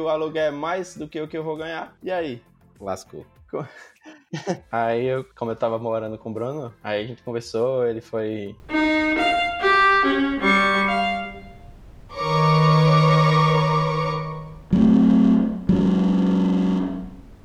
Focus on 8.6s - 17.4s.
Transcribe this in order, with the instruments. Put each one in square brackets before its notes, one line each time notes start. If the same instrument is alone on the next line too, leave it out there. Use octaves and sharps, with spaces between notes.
[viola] D#4
F5
G4
C#4
G3 C#6
F5
[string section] D#3 A#4 B4 C#5 C#6 D6
[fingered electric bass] F#3 A3 C4
F#3 G#3 C#4